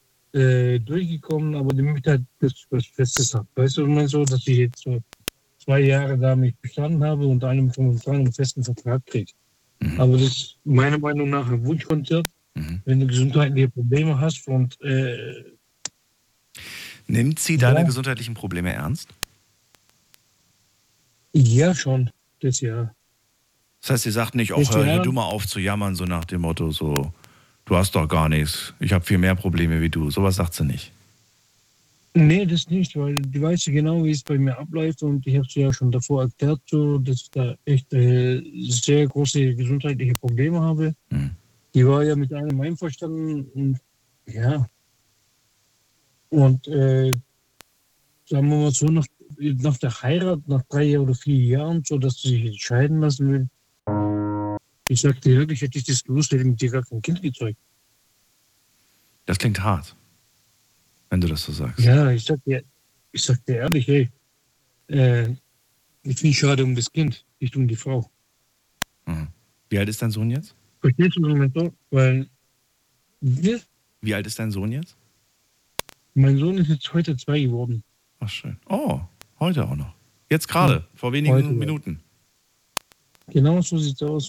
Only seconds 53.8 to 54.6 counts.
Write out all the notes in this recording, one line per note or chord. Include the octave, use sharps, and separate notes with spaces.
G#2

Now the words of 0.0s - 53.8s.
äh, durchgekommen, aber die möchte halt das, das Festes hat. Weißt du, was meinst du, dass ich jetzt so zwei Jahre da mich bestanden habe und einem von einen festen Vertrag kriege. Mhm. Aber das ist meiner Meinung nach ein Wunschkonzert Mhm. wenn du gesundheitliche Probleme hast und äh, Nimmt sie deine Ja. gesundheitlichen Probleme ernst? ja schon, das Jahr. Das heißt, sie sagt nicht, auch hör, hör du mal auf zu jammern, so nach dem Motto, so, du hast doch gar nichts, ich habe viel mehr Probleme wie du. Sowas sagt sie nicht. Nee, das nicht, weil die weiß ja genau, wie es bei mir abläuft und ich habe sie ja schon davor erklärt, so, dass ich da echt äh, sehr große gesundheitliche Probleme habe. Mhm. Die war ja mit einem einverstanden und ja. Und äh, sagen wir mal so, nach, nach der Heirat, nach drei oder vier Jahren, so dass sie sich entscheiden lassen will,